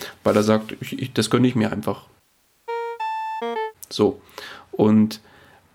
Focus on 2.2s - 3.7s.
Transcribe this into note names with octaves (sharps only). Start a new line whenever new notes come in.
A#4
A5
A#3
A4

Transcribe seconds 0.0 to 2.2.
weil er sagt, ich, ich, das gönne ich mir einfach.